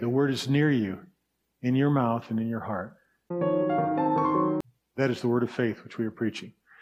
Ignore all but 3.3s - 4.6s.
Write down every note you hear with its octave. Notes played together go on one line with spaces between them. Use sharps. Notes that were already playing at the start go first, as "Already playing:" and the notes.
Already playing: F3
D#3 C#5
F#3
F5
D#3
C4 A5
D#3 C#6
C6
F#3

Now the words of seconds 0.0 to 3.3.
The word is near you, in your mouth and in your heart.